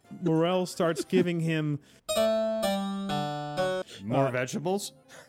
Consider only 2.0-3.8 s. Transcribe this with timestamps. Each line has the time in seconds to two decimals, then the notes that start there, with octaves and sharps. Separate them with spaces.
2.09 D#5
2.16 A3 D5
2.63 G3 D5
3.09 D3
3.57 F#3